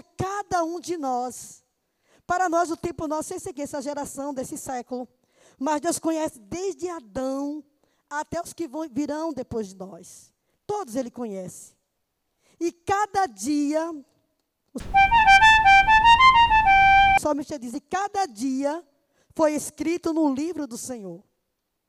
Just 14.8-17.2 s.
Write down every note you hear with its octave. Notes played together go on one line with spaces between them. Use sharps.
G5
A#5
A5
G5
A5
G5
A5
A#5
C6
A#5
A5
G5